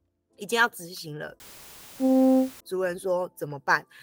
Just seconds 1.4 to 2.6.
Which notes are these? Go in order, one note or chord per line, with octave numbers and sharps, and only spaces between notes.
C4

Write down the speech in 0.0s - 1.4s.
已经要执行了。